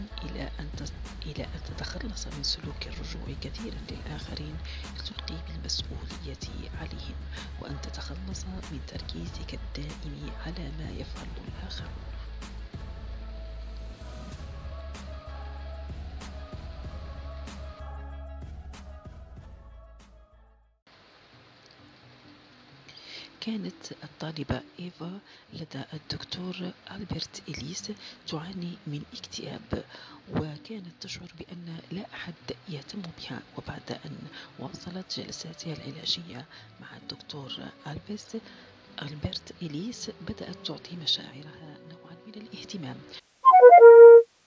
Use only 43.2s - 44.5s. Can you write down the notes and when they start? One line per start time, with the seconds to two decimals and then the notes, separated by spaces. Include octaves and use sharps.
43.43 C6
43.52 F#5
43.61 B4
43.70 F5
43.79 A#4